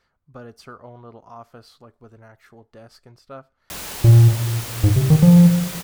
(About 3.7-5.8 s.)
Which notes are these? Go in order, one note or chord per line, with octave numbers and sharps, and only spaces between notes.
A#2
G#2
C3
D#3
F3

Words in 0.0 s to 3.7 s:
but it's her own little office, like with an actual desk and stuff.